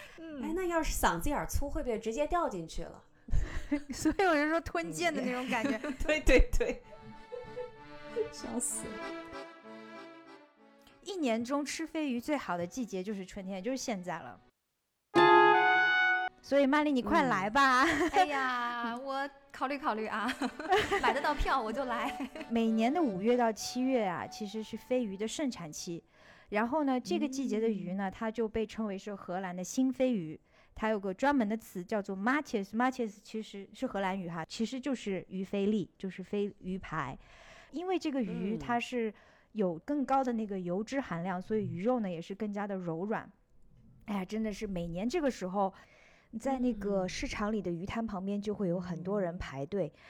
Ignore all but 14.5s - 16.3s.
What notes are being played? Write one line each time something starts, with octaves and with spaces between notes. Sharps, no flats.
F4 G#4 A5
F#5